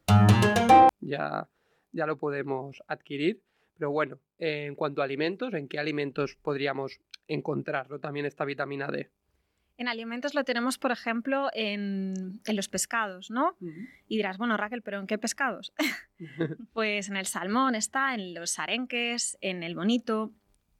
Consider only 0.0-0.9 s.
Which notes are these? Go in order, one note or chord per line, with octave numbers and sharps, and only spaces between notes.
G#2
A#2
G#3
A#3
C4 G5